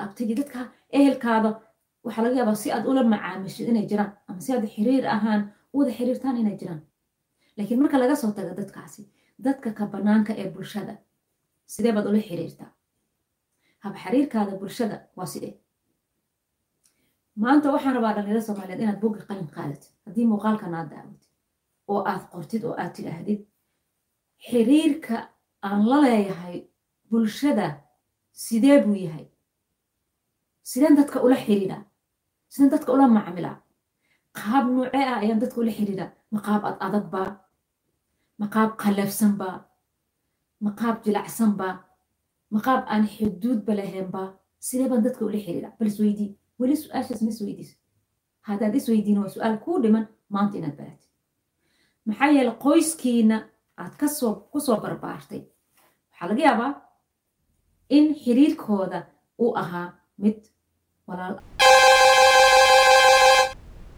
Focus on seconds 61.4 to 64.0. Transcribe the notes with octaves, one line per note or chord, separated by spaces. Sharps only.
C5 G5 G#5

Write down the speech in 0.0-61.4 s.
abtigii dadka ehelkaada waxaa laga yaabaa si aad ula macaamishid inay jiraan ama si aad xiriir ahaan u wada xiriirtaan inay jiraan. Laakiin marka laga soo tago dadkaasi dadka ka banaanka ee bulshada sidee baad ula xiriirtaa? Hab xiriirkaada bulshada waa sidee? Maanta waxaan rabaa dhalinyarada soomaaliyeed inaad bogga qalin qaadatid haddii muuqaalkan aad oo aad qortid oo aad tidhaahdid xiriirka aan la leeyahay bulshada sidee buu yahay? Sideen dadka ula xiriiraa sideen dadka ula macamilaa qaab nuucee ah ayaan dadka ula xiriiraa ma qaab ad adagba ma qaab qallafsanba ma qaab jilacsanba ma qaab aan xuduudba lahaynba sidee baan dadka ula xiriiraa bal isweydii weli su'aashaas ma isweydiiso haddaad isweydiin waa su'aal kuu dhiman maanta inaad baratid maxaa yeele qoyskiina aad ka soo ku soo barbaartay? Waxaa laga yaabaa in xiriirkooda uu ahaa mid walaal